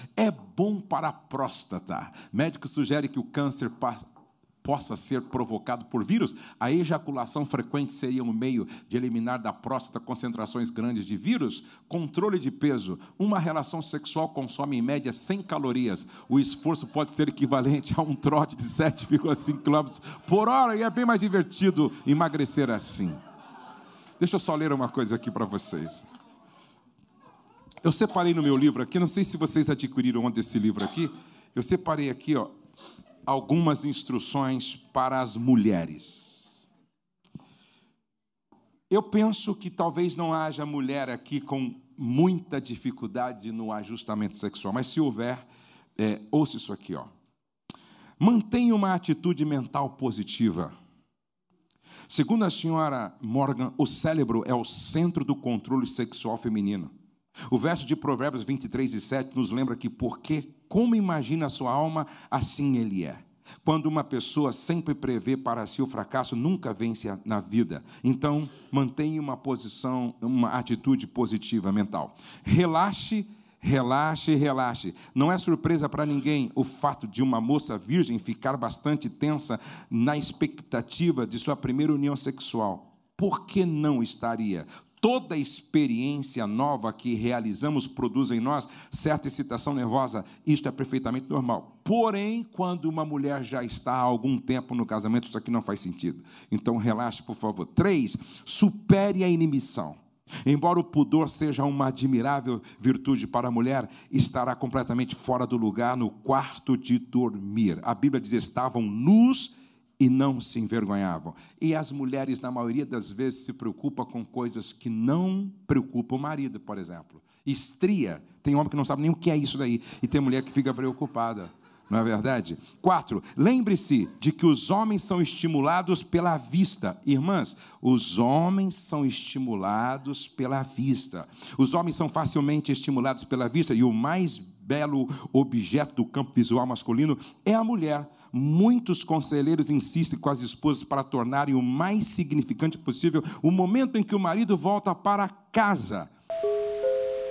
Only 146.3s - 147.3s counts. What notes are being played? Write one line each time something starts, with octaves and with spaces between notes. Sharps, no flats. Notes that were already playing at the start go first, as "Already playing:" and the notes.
Already playing: E5
G#4
C5